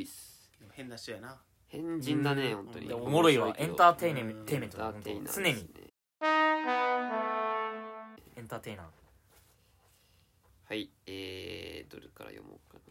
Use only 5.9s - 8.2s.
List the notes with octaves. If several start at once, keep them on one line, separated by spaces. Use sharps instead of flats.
D#4
B3
A3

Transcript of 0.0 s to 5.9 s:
いっす。変な人やな。変人だね本当に。おもろいわ。エンターテイメンうん。トテイメントだエンターテイナー常に。